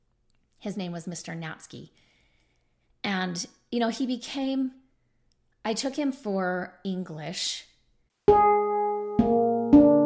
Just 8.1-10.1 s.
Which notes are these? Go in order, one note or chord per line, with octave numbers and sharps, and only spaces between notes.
G#4
A#3
D4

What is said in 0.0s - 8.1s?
His name was Mr. Natsky. And, you know, he became, I took him for English